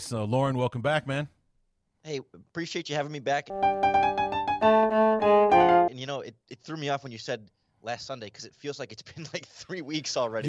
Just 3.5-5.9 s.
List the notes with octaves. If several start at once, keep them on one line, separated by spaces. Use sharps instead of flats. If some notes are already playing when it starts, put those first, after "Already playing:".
Already playing: G3
G5
G5
G5
G#5
G#5
A5
G#5
A3 A5
A3
G#3 G#5
F3 G5
F#5
F5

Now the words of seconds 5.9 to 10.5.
And you know, it, it threw me off when you said last Sunday because it feels like it's been like three weeks already.